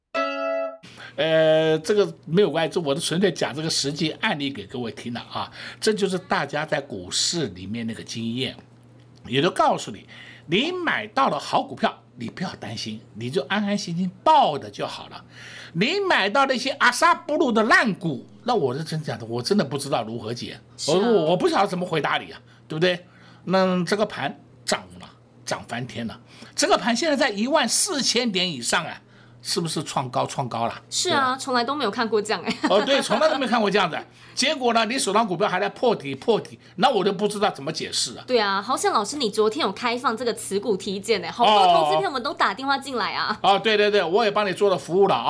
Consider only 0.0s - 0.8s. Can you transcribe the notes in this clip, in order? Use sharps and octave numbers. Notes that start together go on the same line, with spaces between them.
C#4 E5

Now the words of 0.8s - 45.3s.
呃，这个没有关系，这我的纯粹讲这个实际案例给各位听的啊，这就是大家在股市里面那个经验，也就告诉你，你买到了好股票。你不要担心，你就安安心心抱着就好了。你买到那些阿萨布鲁的烂股，那我是真讲的，我真的不知道如何解，啊、我我不晓得怎么回答你啊，对不对？那这个盘涨了，涨翻天了，这个盘现在在一万四千点以上啊。是不是创高创高了？是啊，从来都没有看过这样哎。哦，对，从来都没看过这样子。结果呢，你手上股票还在破底破底，那我就不知道怎么解释了。对啊，好像老师你昨天有开放这个持股体检哎，好多投资朋友们都打电话进来啊。哦，对对对，我也帮你做了服务了啊。